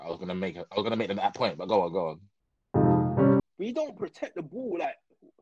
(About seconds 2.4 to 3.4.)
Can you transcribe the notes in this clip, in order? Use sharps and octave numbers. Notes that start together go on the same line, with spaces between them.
F2 C3 F3 G#3 D#4
C3 G3 C#4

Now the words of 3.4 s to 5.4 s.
We don't protect the ball. Like